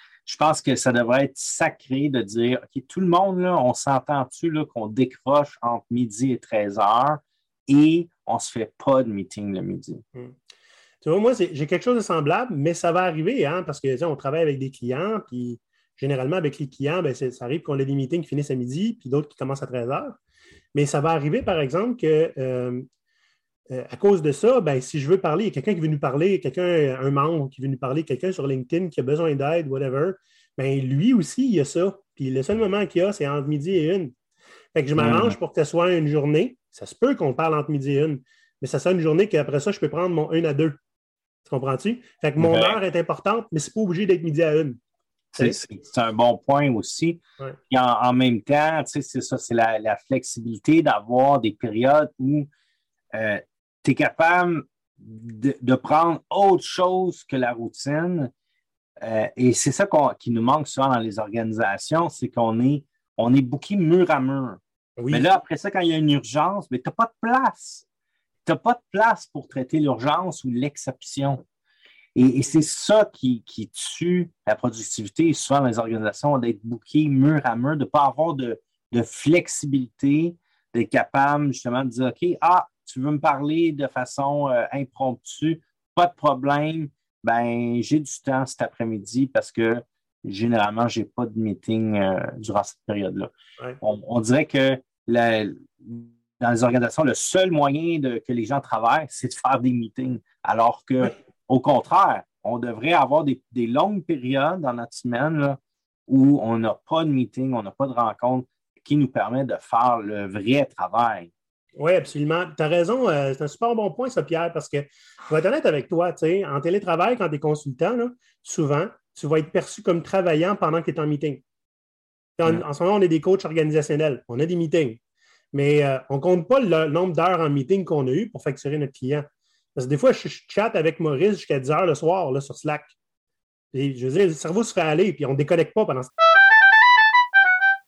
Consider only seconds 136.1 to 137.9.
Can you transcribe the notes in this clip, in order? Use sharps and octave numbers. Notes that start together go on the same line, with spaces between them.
E5
G5
A5
G5
A5
B5
A5
B5
G5
F#5
G5